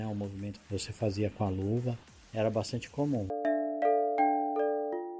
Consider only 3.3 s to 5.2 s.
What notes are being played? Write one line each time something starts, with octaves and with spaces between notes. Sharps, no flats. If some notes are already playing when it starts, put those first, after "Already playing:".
Already playing: D4 A4 D5 F5
D4 E5
A4 D5 F5
D4 G5
A4 D5
F4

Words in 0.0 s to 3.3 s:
o movimento que você fazia com a luva. Era bastante comum.